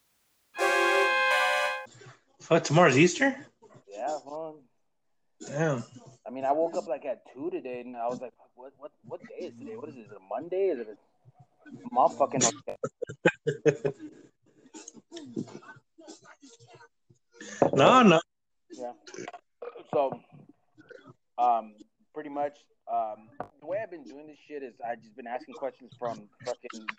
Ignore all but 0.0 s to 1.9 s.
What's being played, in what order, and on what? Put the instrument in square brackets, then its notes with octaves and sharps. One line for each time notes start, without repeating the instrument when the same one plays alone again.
[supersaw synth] F4 G4 C#5 [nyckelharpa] C5 G#5
[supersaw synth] D5 F#5 B5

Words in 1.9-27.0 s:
Fuck, tomorrow's Easter? Yeah. Damn. I mean, I woke up like at two today, and I was like, "What? What? What day is today? What is it? Is it a Monday? Is it a motherfucking?" No, no. Yeah. So, um, pretty much, um, the way I've been doing this shit is I've just been asking questions from fucking